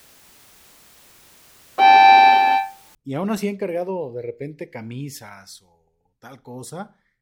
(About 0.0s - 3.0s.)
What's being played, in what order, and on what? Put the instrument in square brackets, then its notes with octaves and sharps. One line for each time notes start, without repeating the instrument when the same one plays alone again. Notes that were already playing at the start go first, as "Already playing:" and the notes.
[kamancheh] G5 A5